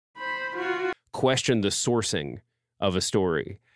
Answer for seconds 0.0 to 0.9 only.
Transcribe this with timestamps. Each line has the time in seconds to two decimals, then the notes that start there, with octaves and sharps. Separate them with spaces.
0.18 C5 B5
0.56 F4 F#4